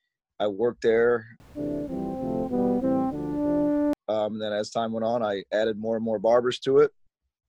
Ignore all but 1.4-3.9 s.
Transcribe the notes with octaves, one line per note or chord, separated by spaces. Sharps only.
D2 C3 E3 A3 D4
F2 E3 G3 C4
D2 C3 F3 A3
E2 B2 G3 B3
A2 E3 G3 C4
D2 D3 F3 D4
F2 C3 F3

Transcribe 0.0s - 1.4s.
I worked there.